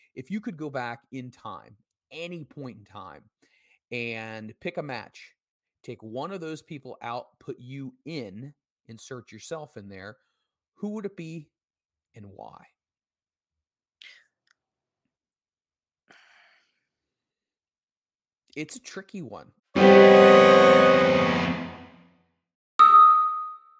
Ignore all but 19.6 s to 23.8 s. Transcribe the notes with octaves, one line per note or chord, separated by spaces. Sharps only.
F2 G3 B3 G4 C5 C#5 D#5 F#5
D#6 E6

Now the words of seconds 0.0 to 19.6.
If you could go back in time, any point in time, and pick a match, take one of those people out, put you in, insert yourself in there. Who would it be and why? It's a tricky one.